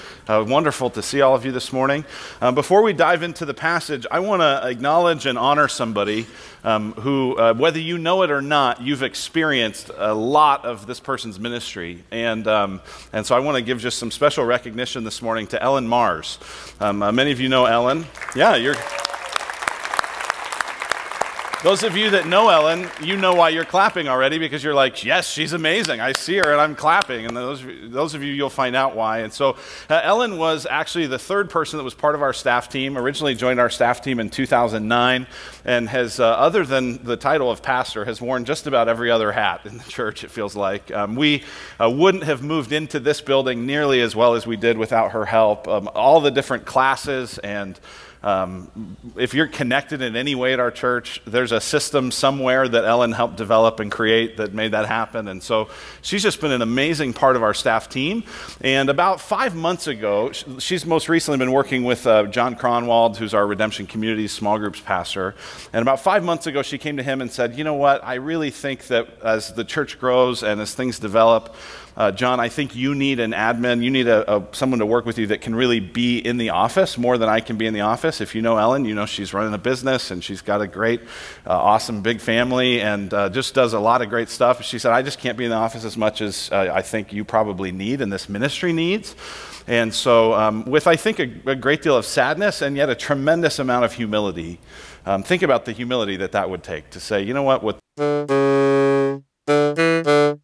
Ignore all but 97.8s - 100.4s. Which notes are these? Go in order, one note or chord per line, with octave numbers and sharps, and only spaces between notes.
D3
C#3
D3
E3
D3